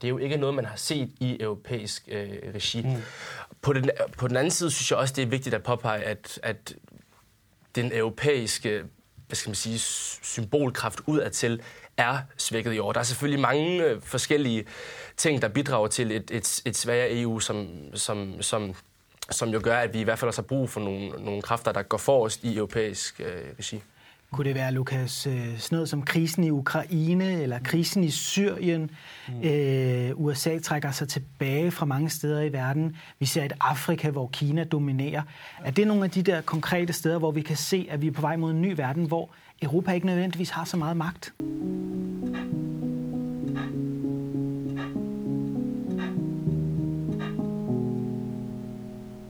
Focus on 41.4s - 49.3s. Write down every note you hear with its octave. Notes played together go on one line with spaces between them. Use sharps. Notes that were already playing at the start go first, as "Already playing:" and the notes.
Already playing: C#3 D#4
F#3
F#3
B3
D#3
B3
B3
C#3
C#3
C#3
C#3
C#3
G#3
C#3
B3
F#3
D#3
D#2
D#3
G#3
G#3
B2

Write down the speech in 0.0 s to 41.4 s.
Det er jo ikke noget, man har set i europæisk øh, regi. Mm. På, den, på den anden side synes jeg også, det er vigtigt at påpege, at, at den europæiske hvad skal man sige, symbolkraft udadtil er svækket i år. Der er selvfølgelig mange øh, forskellige ting, der bidrager til et, et, et svagere EU, som, som, som, som jo gør, at vi i hvert fald også har brug for nogle, nogle kræfter, der går forrest i europæisk øh, regi. Kunne det være, Lukas, øh, sådan noget som krisen i Ukraine eller krisen i Syrien? Mm. Øh, USA trækker sig tilbage fra mange steder i verden. Vi ser et Afrika, hvor Kina dominerer. Er det nogle af de der konkrete steder, hvor vi kan se, at vi er på vej mod en ny verden, hvor Europa ikke nødvendigvis har så meget magt?